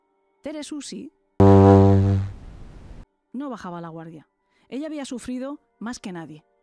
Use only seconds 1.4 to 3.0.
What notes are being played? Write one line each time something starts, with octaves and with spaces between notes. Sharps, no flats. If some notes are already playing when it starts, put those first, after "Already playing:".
Already playing: G2